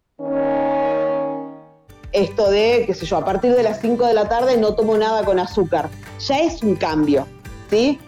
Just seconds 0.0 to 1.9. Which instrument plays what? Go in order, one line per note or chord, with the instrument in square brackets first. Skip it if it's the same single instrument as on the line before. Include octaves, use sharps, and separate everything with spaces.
[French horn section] D#3 A#3 C#4